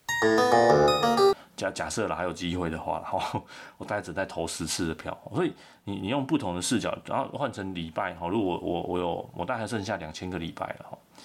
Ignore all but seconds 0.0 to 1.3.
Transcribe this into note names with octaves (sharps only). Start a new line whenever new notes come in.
A#5
A2
B3
A#2
D2
D#6
A#3
G4